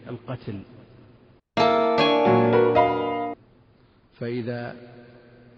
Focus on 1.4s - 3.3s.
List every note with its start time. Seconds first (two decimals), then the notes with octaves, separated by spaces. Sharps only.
1.57 A#3 E4 A4
1.98 D4 C#5 G#5
2.25 A#2 F#3 F#4
2.53 F#4 A#4 B4
2.75 D#5 F5 B5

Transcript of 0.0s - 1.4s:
القتل.